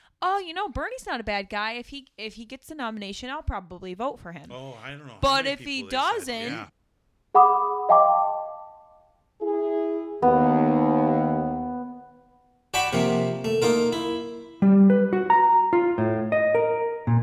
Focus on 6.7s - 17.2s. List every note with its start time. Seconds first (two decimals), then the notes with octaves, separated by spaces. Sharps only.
7.35 G#4 F#5 B5 D6 D#6
7.89 D#5 F5 G5 A5 C6 D6
9.41 E4 G#4
10.22 D#2 B3
12.74 F#4 D5 G5 A5 B5 C#6
12.93 C3 F3 A#3
13.45 A3
13.62 A#3 D#4 F4 A#4
13.93 E4
14.62 G3
14.90 B4
15.13 F#4
15.30 A#5
15.73 F4
15.98 A2
16.32 D#5
16.55 A#4
17.07 A#2